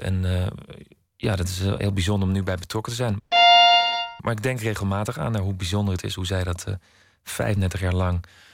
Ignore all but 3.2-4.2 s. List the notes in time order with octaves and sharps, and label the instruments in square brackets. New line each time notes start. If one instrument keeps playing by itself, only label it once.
[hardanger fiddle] F5 A#5